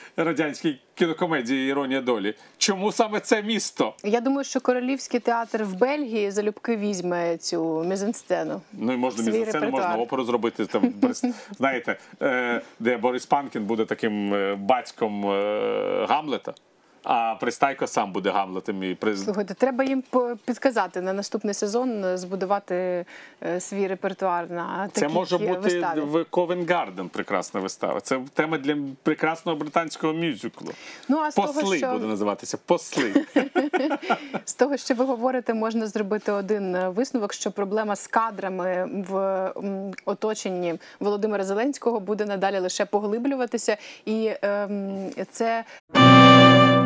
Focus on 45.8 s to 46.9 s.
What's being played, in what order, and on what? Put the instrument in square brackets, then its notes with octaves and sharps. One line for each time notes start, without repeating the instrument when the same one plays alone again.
[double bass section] B2 E3 F#3 [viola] C4 D5